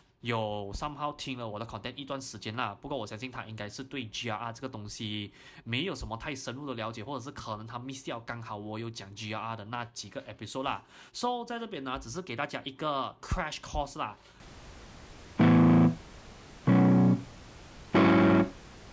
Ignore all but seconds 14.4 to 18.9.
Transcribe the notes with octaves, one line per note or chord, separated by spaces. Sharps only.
A2 E3 B3 E4
B2 F#3 C#4
G#2 F#3 C#4 E4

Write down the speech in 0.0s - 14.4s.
有 somehow 听了我的 content 一段时间啦，不过我相信他应该是对 GRR 这个东西 没有什么太深入的了解，或者是可能他 miss 掉刚好我有讲 GRR 的那几个 episode 啦。So 在这边呢，只是给大家一个 crash course 啦。